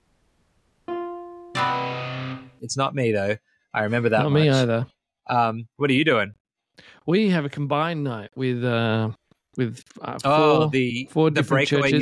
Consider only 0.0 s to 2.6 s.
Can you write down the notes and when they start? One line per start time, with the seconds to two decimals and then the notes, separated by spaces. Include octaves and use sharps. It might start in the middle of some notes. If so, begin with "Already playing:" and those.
0.88 F4
1.55 C3 B3 C4 D5 D#5